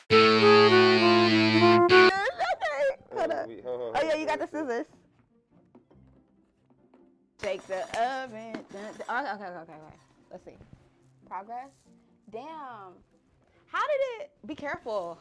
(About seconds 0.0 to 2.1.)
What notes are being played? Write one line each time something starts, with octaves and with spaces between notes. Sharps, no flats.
A2 A4
G#4
F#4
F4
E4
E4
F4
A2 F#4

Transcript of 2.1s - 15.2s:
Hold Oh, up. wait, hold on, Oh yeah, you got the wait, wait. scissors. Take the oven. Dun. Okay, okay, okay, okay. Let's see. Progress. Damn. How did it? Be careful.